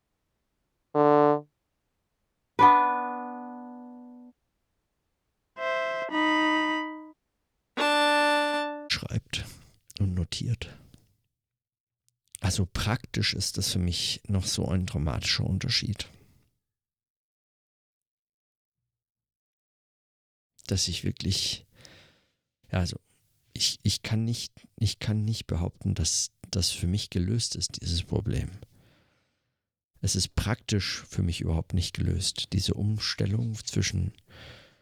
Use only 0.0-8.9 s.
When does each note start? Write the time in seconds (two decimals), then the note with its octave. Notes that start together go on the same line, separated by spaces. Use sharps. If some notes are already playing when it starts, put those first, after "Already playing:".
0.95 D3
2.59 B3 D4 B4
5.59 C5 E5
6.12 D#4 B5
7.77 D4 A5